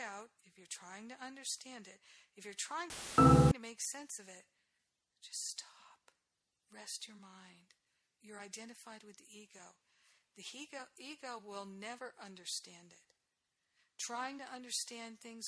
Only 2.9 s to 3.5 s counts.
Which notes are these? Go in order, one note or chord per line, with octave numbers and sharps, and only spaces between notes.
D2 C3 E3 E6